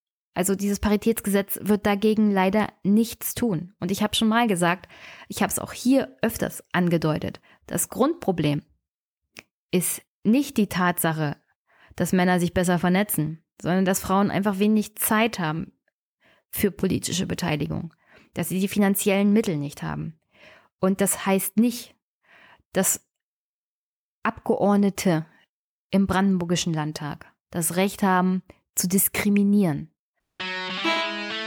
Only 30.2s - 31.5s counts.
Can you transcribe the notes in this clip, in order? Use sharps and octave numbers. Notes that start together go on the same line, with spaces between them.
F#3
F#3
G3
G#3 E4
A3